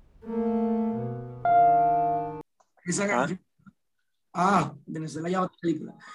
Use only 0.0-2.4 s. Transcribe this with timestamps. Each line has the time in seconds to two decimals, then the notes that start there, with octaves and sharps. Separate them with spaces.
0.24 A3 A#3
0.95 B2
1.45 D#3 D4 F5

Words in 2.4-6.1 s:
Esa Ah. canción. Ah, Venezuela ya otra película.